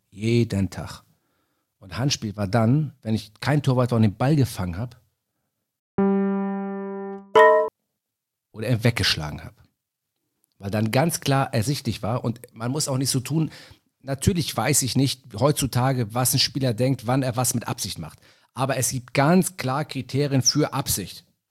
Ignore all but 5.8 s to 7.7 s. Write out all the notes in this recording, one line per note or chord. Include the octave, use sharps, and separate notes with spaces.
G3
A4 D#5 B5 C6 A#6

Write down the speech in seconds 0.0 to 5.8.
Jeden Tag. Und Handspiel war dann, wenn ich kein Torwart war und den Ball gefangen habe